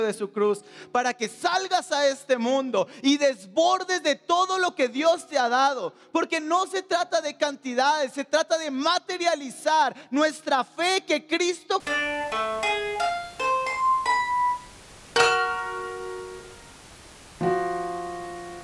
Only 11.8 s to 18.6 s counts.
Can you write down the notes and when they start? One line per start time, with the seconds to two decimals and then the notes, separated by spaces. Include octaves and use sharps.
11.87 D4
12.32 A3
12.63 G#4
13.00 F5
13.40 C5
13.66 C6
14.06 B5
15.16 F#4 A#4 F6 E7
17.41 F3 F#4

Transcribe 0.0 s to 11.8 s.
de su cruz, para que salgas a este mundo y desbordes de todo lo que Dios te ha dado, porque no se trata de cantidades, se trata de materializar nuestra fe que Cristo